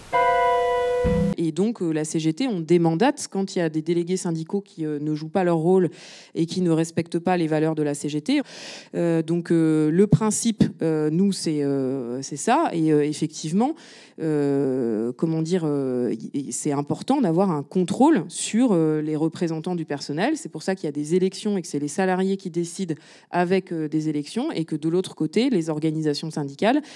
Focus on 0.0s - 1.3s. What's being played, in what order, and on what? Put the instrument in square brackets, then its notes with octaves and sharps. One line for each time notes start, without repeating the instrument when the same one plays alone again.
[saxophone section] B4 [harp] C5 F5 B5
[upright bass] E3 G3